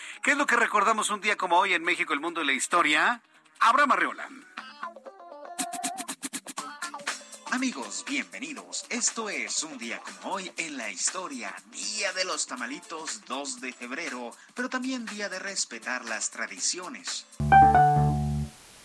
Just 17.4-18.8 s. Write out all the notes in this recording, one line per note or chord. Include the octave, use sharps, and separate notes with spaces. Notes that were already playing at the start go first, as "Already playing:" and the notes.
Already playing: D2
G5
D3
F#5
D2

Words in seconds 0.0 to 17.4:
¿Qué es lo que recordamos un día como hoy en México, el mundo y la historia? Abraham Arreola. Amigos, bienvenidos. Esto es un día como hoy en la historia, Día de los Tamalitos 2 de febrero, pero también día de respetar las tradiciones.